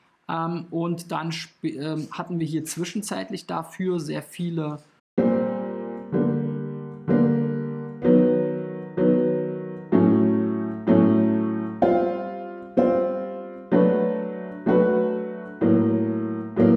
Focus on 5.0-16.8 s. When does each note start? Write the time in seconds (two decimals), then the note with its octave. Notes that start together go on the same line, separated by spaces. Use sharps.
5.18 A#2 G3 C4
6.12 D3 G3 A#3
7.08 D3 G3 A#3
8.02 D#3 F#3 B3
8.97 D#3 F#3 B3
9.92 A2 F#3 A3 C#4
10.87 A2 F#3 A3 C#4
11.82 G3 C4 F4
12.77 G3 C4 F4
13.72 F#3 A3 D4 F#4 B4
14.66 F#3 A3 D4 F#4 B4
15.61 A2 F#3 A#3
16.56 A2 F#3 A#3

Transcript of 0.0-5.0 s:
Ähm, und dann ähm, hatten wir hier zwischenzeitlich dafür sehr viele